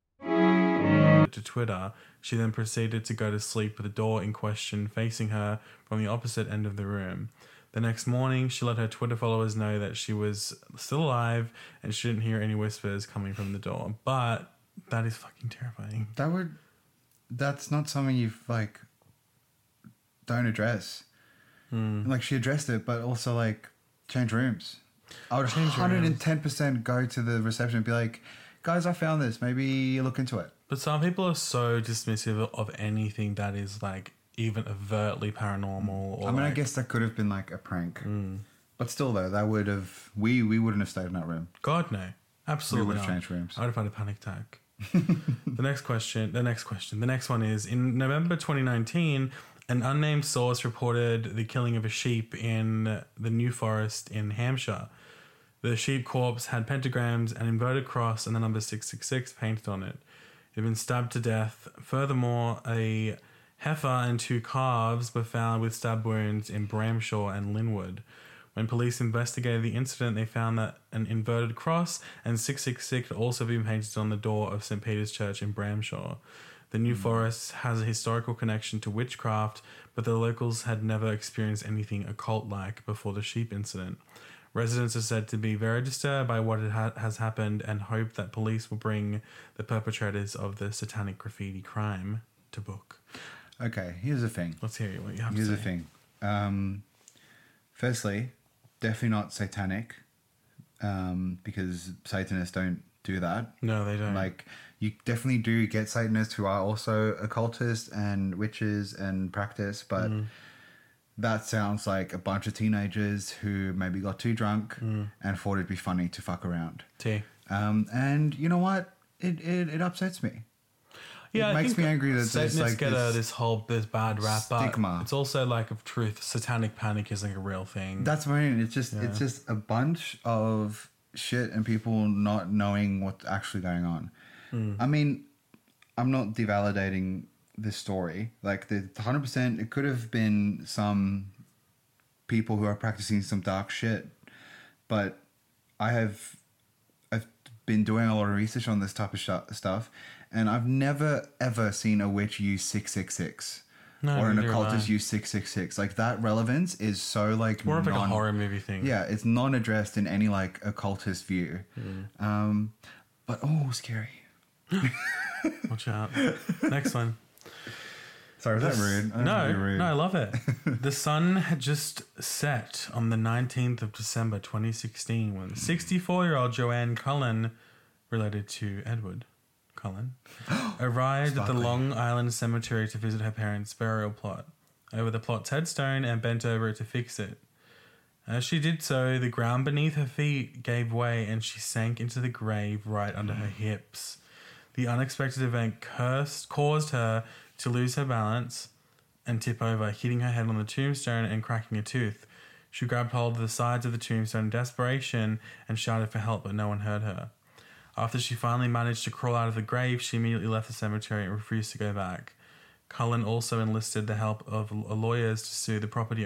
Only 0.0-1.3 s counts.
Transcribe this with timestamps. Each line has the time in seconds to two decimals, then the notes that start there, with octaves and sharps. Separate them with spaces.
0.23 F#3 C#4 E4 G#4
0.81 G#2 D#3 F#3 C#4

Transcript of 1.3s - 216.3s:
it to Twitter. She then proceeded to go to sleep with the door in question facing her from the opposite end of the room. The next morning, she let her Twitter followers know that she was still alive and she didn't hear any whispers coming from the door. But that is fucking terrifying. That would. That's not something you've like. Don't address. Hmm. Like she addressed it, but also like change rooms. I would Change hundred and ten percent go to the reception and be like, "Guys, I found this. Maybe look into it." But some people are so dismissive of anything that is like even overtly paranormal. Or I mean, I like- guess that could have been like a prank, Hmm. but still, though, that would have we we wouldn't have stayed in that room. God no, absolutely We would have not. changed rooms. I would have had a panic attack. the next question, the next question, the next one is in November 2019, an unnamed source reported the killing of a sheep in the New Forest in Hampshire. The sheep corpse had pentagrams, an inverted cross, and the number 666 painted on it. It had been stabbed to death. Furthermore, a heifer and two calves were found with stab wounds in Bramshaw and Linwood. When police investigated the incident, they found that an inverted cross and 666 had also been painted on the door of St. Peter's Church in Bramshaw. The New Forest has a historical connection to witchcraft, but the locals had never experienced anything occult like before the sheep incident. Residents are said to be very disturbed by what ha- has happened and hope that police will bring the perpetrators of the satanic graffiti crime to book. Okay, here's the thing. Let's hear what you have Here's to the thing. Um, firstly, definitely not satanic, um, because Satanists don't do that. No, they don't. Like you definitely do get Satanists who are also occultists and witches and practice, but Mm. that sounds like a bunch of teenagers who maybe got too drunk Mm. and thought it'd be funny to fuck around. T. Um, and you know what? It, it it upsets me. Yeah, it I makes me angry that Satanists like get a, this this whole this bad rap, stigma. it's also like of truth. Satanic panic is like a real thing. That's what I mean. It's just Yeah. it's just a bunch of shit and people not knowing what's actually going on. Hmm. I mean, I'm not devalidating this story. Like the 100, percent it could have been some people who are practicing some dark shit, but I have I've been doing a lot of research on this type of sh- stuff, and I've never ever seen a witch use six six six. No, or an neither occultist I. use 666 like that relevance is so like more of like a non- horror movie thing. yeah, it's non addressed in any like occultist view. Hmm. Um, but oh, scary. Watch out. Next one. Sorry, was that rude? I don't No, rude. no, I love it. the sun had just set on the 19th of December 2016 when 64 year old Joanne Cullen, related to Edward Cullen, arrived at the Long Island Cemetery to visit her parents' burial plot. Uh, over the plot's headstone and bent over it to fix it. As she did so, the ground beneath her feet gave way and she sank into the grave right under her mm. hips. The unexpected event cursed, caused her to lose her balance and tip over, hitting her head on the tombstone and cracking a tooth. She grabbed hold of the sides of the tombstone in desperation and shouted for help, but no one heard her. After she finally managed to crawl out of the grave, she immediately left the cemetery and refused to go back. Cullen also enlisted the help of lawyers to sue the property